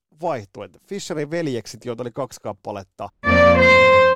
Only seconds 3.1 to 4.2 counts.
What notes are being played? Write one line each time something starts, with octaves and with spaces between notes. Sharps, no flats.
F2 F3 A#3 D5
C5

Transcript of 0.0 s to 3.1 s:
vaihtui. Että Fisherin veljekset, joita oli kaksi kappaletta,